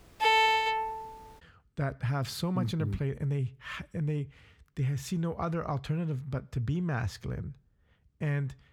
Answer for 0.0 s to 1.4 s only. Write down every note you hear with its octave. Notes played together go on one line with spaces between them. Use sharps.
A4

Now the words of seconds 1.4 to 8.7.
that have so much mm-hmm. on their plate, and they and they they see no other alternative but to be masculine, and